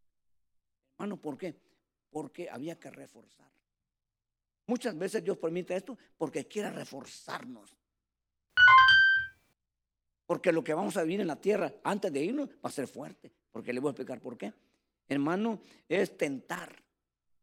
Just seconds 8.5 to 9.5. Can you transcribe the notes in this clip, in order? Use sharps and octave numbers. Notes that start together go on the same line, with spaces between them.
F#6
C6
G6
G6